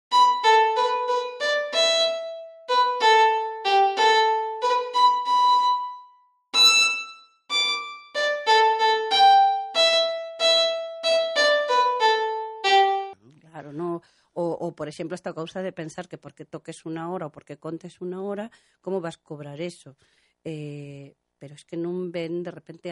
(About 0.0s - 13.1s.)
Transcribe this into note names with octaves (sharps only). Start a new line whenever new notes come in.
B5
A4
B4
B4
D5
E5
B4
A4
G4
A4
B4
B5
B5
E6
D6
D5
A4
A4
G5
E5
E5
E5
D5
B4
A4
G4